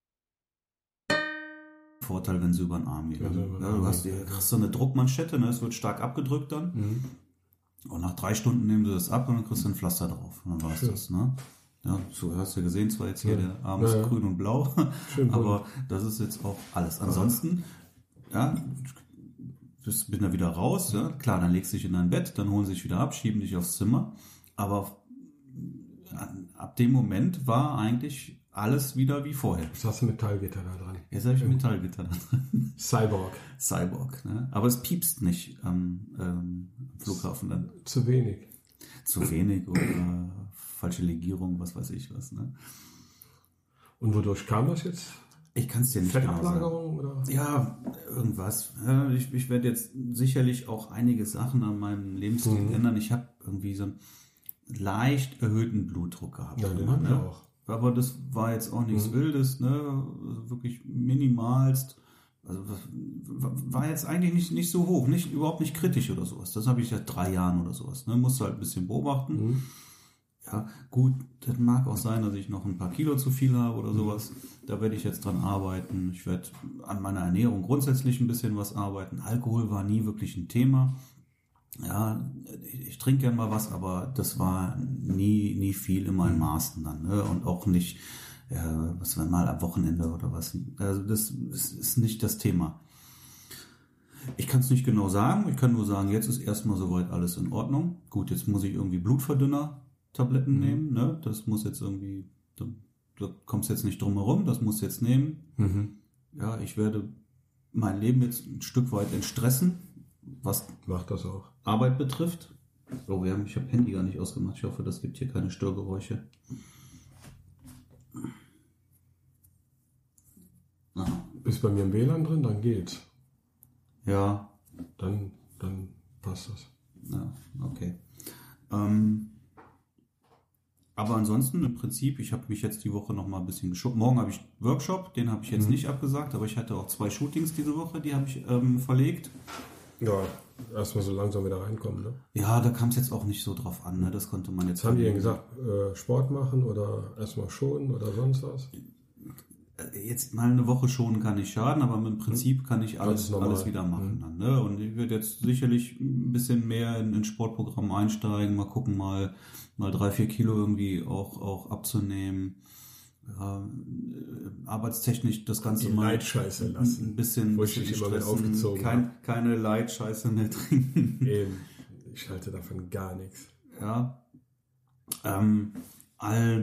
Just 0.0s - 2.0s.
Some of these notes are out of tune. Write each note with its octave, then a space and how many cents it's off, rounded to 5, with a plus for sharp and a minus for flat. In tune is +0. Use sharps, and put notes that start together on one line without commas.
D#4 -5 D#5 -40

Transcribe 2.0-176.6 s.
Vorteil, wenn sie über den Arm gehen. Ja, du hast kriegst so eine Druckmanschette, ne? es wird stark abgedrückt dann. Und nach drei Stunden nehmen sie das ab und dann kriegst du ein Pflaster drauf. Und dann war's das, ne? Ja, so hast du gesehen, zwar jetzt hier der Arm ist Ja, ja. grün und blau, Schön aber das ist jetzt auch alles. Ansonsten, ja, bist, bin da wieder raus, ja, klar, dann legst du dich in dein Bett, dann holen sie dich wieder ab, schieben dich aufs Zimmer, aber ab dem Moment war eigentlich alles wieder wie vorher. jetzt hast du Metallgitter da dran. Jetzt habe ich Metallgitter da drin. Cyborg. Cyborg, ne? Aber es piepst nicht am ähm, am Flughafen dann. Zu wenig. Zu wenig oder falsche Legierung, was weiß ich was, ne? Und wodurch kam das jetzt? Ich kann es dir nicht genau sagen. Oder? Ja, irgendwas. Ich ich werde jetzt sicherlich auch einige Sachen an meinem Lebensstil ändern. Ich habe irgendwie so einen leicht erhöhten Blutdruck gehabt. Ja, den ne? auch. Aber das war jetzt auch nichts Wildes, ne? Also wirklich minimalst. Also war jetzt eigentlich nicht, nicht so hoch, nicht überhaupt nicht kritisch oder sowas. Das habe ich seit drei Jahren oder sowas. Ne? Musste halt ein bisschen beobachten. Ja, gut, das mag auch sein, dass ich noch ein paar Kilo zu viel habe oder sowas. Da werde ich jetzt dran arbeiten. Ich werde an meiner Ernährung grundsätzlich ein bisschen was arbeiten. Alkohol war nie wirklich ein Thema. Ja, ich, ich trinke gern mal was, aber das war nie, nie viel in meinen Maßen dann. Ne? Und auch nicht, ja, was wenn mal am Wochenende oder was. Also das ist, ist nicht das Thema. Ich kann es nicht genau sagen. Ich kann nur sagen, jetzt ist erstmal soweit alles in Ordnung. Gut, jetzt muss ich irgendwie Blutverdünner-Tabletten nehmen. Ne? Das muss jetzt irgendwie, da, da kommst jetzt nicht drum herum. Das muss jetzt nehmen. Ja, ich werde mein Leben jetzt ein Stück weit entstressen, was Macht das auch. Arbeit betrifft. Oh, wir haben, ich habe Handy gar nicht ausgemacht. Ich hoffe, das gibt hier keine Störgeräusche. Aha. Ist bei mir im WLAN drin, dann geht's. Ja, Dann, dann passt das. Ja, okay. Ähm, aber ansonsten im Prinzip, ich habe mich jetzt die Woche noch mal ein bisschen geschoben. Morgen habe ich Workshop, den habe ich jetzt nicht abgesagt, aber ich hatte auch zwei Shootings diese Woche, die habe ich ähm, verlegt. Ja, erstmal so langsam wieder reinkommen, ne? Ja, da kam es jetzt auch nicht so drauf an, ne? Das konnte man jetzt. Was haben die denn gesagt? Äh, Sport machen oder erstmal schonen oder sonst was? Jetzt mal eine Woche schon kann nicht schaden, aber im Prinzip kann ich alles, alles wieder machen dann, ne? Und ich werde jetzt sicherlich ein bisschen mehr in, in Sportprogramm einsteigen, mal gucken, mal, mal drei, vier Kilo irgendwie auch, auch abzunehmen. Ja, äh, arbeitstechnisch das Ganze Die mal Leitscheiße lassen. ein bisschen, Wo ich bisschen stressen, aufgezogen kein, keine Leitscheiße mehr trinken. Eben. Ich halte davon gar nichts. Ja. Ähm, all